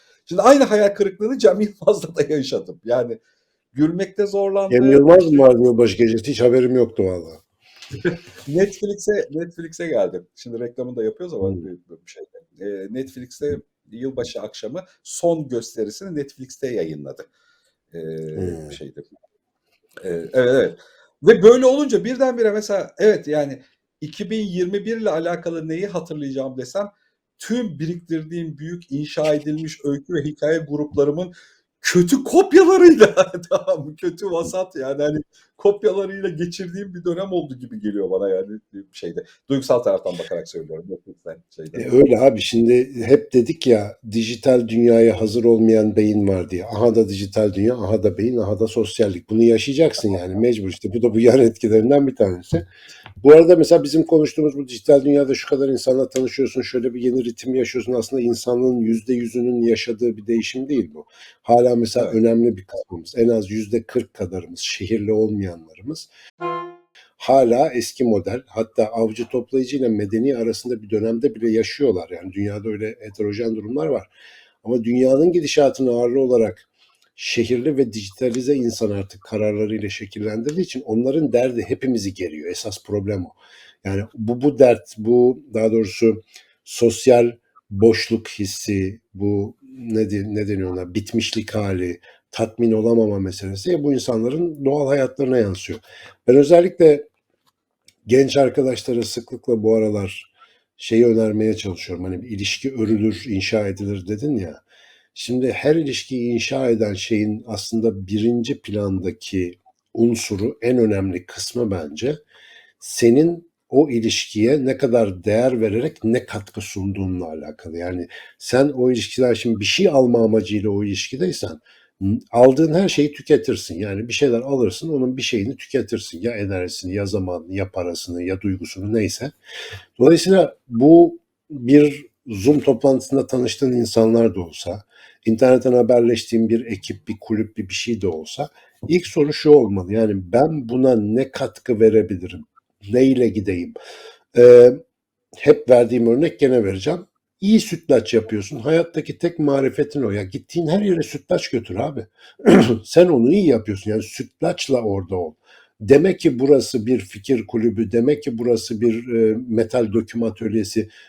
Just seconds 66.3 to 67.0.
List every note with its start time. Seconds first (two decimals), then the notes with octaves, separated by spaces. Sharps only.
66.40 E3 F4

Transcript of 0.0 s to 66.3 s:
Şimdi aynı hayal kırıklığını Cem Yılmaz'la da yaşadım. Yani gülmekte zorlandım. Cem Yılmaz mı vardı yılbaşı gecesi? Hiç haberim yoktu valla. Netflix'e Netflix'e geldim. Şimdi reklamını da yapıyoruz ama Hmm. bir, şey. Ee, Netflix'te yılbaşı akşamı son gösterisini Netflix'te yayınladı. Ee, Hmm. şeydi. Ee, evet evet. Ve böyle olunca birdenbire mesela evet yani 2021 ile alakalı neyi hatırlayacağım desem tüm biriktirdiğim büyük inşa edilmiş öykü ve hikaye gruplarımın kötü kopyalarıyla tamam? Kötü vasat yani hani kopyalarıyla geçirdiğim bir dönem oldu gibi geliyor bana yani şeyde. Duygusal taraftan bakarak söylüyorum. Netflix'ten şeyde. E öyle abi şimdi hep dedik ya dijital dünyaya hazır olmayan beyin var diye. Aha da dijital dünya, aha da beyin, aha da sosyallik. Bunu yaşayacaksın yani mecbur işte. Bu da bu yan etkilerinden bir tanesi. Bu arada mesela bizim konuştuğumuz bu dijital dünyada şu kadar insanla tanışıyorsun, şöyle bir yeni ritim yaşıyorsun. Aslında insanlığın yüzde yüzünün yaşadığı bir değişim değil bu. Hala mesela Evet. önemli bir kısmımız, en az yüzde kırk kadarımız, şehirli olmayanlarımız